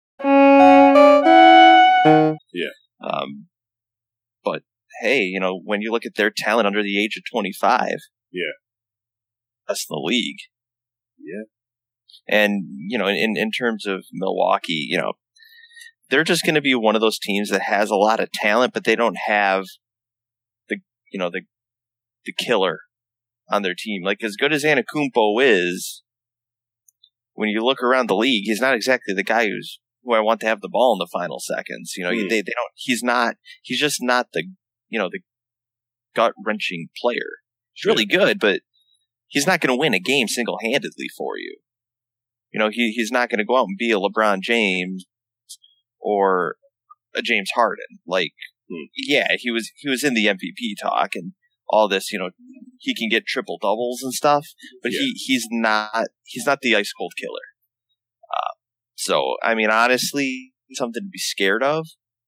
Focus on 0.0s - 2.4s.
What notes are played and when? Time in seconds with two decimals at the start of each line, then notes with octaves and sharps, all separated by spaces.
0.24 C#4
0.60 F#5
0.95 D5
1.26 E4 F#5
2.05 D#3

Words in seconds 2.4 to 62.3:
Yeah. Um, but hey, you know, when you look at their talent under the age of 25, yeah, that's the league. Yeah. And, you know, in, in terms of Milwaukee, you know, they're just going to be one of those teams that has a lot of talent, but they don't have you know, the, the killer on their team. Like as good as Antetokounmpo is, when you look around the league, he's not exactly the guy who's who I want to have the ball in the final seconds. You know, mm. they they don't. He's not. He's just not the you know the gut wrenching player. He's really good, but he's not going to win a game single handedly for you. You know, he he's not going to go out and be a LeBron James or a James Harden. Like Hmm. Yeah, he was he was in the MVP talk and all this. You know, he can get triple doubles and stuff, but yeah. he he's not he's not the ice cold killer. Uh, so I mean, honestly, something to be scared of,